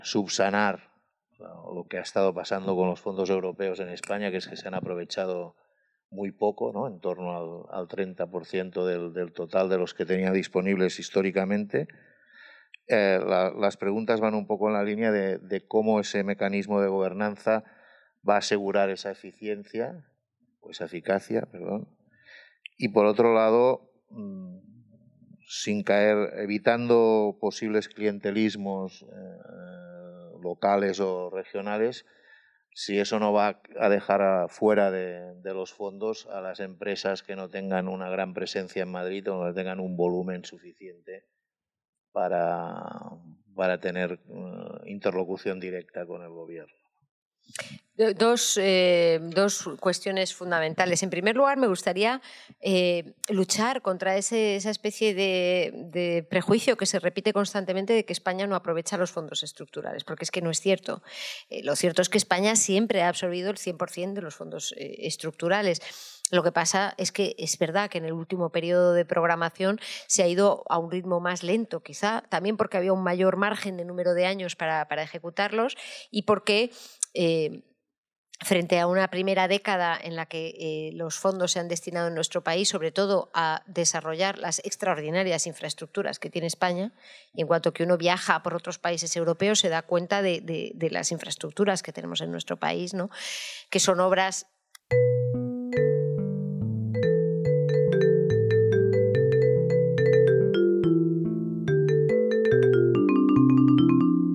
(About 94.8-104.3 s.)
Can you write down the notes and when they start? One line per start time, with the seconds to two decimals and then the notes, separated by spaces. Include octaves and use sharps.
94.91 B2 B4
95.34 B3
95.73 B4
95.77 D3 A4
96.18 G3
96.61 A2
96.95 B4
97.03 E3 A4
97.45 D3 B4
97.69 A4
97.74 B4
97.87 F3
97.92 G4
98.01 A4
98.30 A2 A4
98.51 A4
98.71 G3 G4
98.93 B4
99.14 C3 A4
99.32 A4
99.42 B4
99.56 E3
99.70 B4
99.98 C3 A4
100.06 B4
100.13 A4
100.27 G4
100.41 G3
100.54 F4
100.83 E3 E4
101.25 A3
101.68 D3 G4
101.89 A4
102.09 A3 B4
102.31 A4
102.45 A4
102.52 B2 G4
102.63 G4
102.73 F4
102.94 G3 D4
103.09 C4
103.16 D4
103.29 D4
103.36 C3 C4
103.49 C4
103.57 D4
103.68 D4
103.78 F3 E4
103.89 C4
104.00 D4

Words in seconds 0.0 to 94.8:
subsanar lo que ha estado pasando con los fondos europeos en España, que es que se han aprovechado muy poco, ¿no? en torno al, 30% del, del, total de los que tenía disponibles históricamente. Eh, las preguntas van un poco en la línea de, de, cómo ese mecanismo de gobernanza va a asegurar esa eficiencia, o esa eficacia, perdón. Y por otro lado, mm, sin caer, evitando posibles clientelismos eh, locales o regionales, si eso no va a dejar fuera de, los fondos a las empresas que no tengan una gran presencia en Madrid o no tengan un volumen suficiente para, para tener eh, interlocución directa con el gobierno. Dos, eh, dos, cuestiones fundamentales. En primer lugar, me gustaría eh, luchar contra esa especie de, prejuicio que se repite constantemente de que España no aprovecha los fondos estructurales, porque es que no es cierto. Eh, lo cierto es que España siempre ha absorbido el 100% de los fondos estructurales. Lo que pasa es que es verdad que en el último periodo de programación se ha ido a un ritmo más lento, quizá también porque había un mayor margen de número de años para ejecutarlos y porque frente a una primera década en la que eh, los fondos se han destinado en nuestro país sobre todo a desarrollar las extraordinarias infraestructuras que tiene España, y en cuanto que uno viaja por otros países europeos se da cuenta de, las infraestructuras que tenemos en nuestro país, ¿no? que son obras